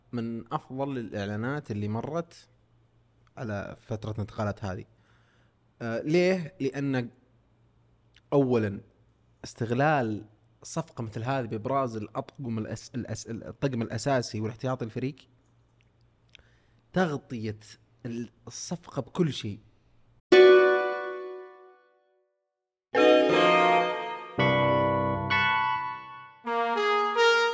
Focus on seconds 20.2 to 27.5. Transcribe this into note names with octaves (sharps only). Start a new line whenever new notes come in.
F#4 B4 D5 C#6
C#4 D#4 F#4 A4 B4 D#5
F3 A#3 D#5
C2 G2 D4 B5 C#6
A5 B5 C#6 F#6
A#3
G#4
A#4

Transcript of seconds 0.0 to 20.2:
من أفضل الإعلانات اللي مرت على فترة الانتقالات هذه. آه ليه؟ لأن اولا استغلال صفقة مثل هذه بابراز الأطقم الأس... الأس... الطقم الأساسي والاحتياطي الفريق تغطية الصفقة بكل شيء